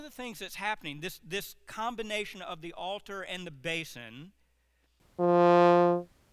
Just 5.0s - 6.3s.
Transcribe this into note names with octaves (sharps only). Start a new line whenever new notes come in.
F3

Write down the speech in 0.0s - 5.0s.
of the things that's happening, this, this combination of the altar and the basin,